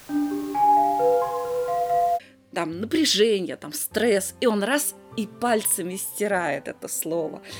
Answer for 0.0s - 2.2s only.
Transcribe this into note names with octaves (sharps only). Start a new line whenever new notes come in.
D4
G4
G#5
F5
B4
C6
B4
F5
F5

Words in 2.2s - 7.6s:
там напряжение, там стресс, и он раз и пальцами стирает это слово.